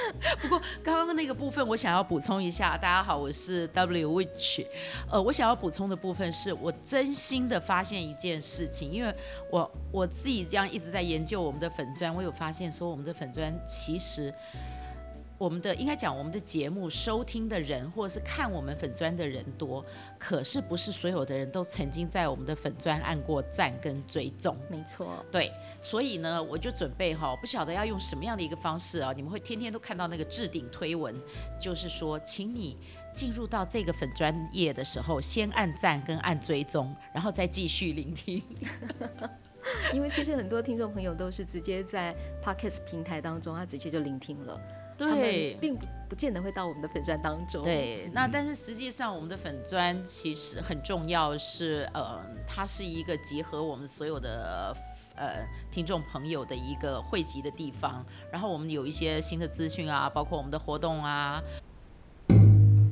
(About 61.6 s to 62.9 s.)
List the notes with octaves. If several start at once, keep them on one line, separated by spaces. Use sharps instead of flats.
G#1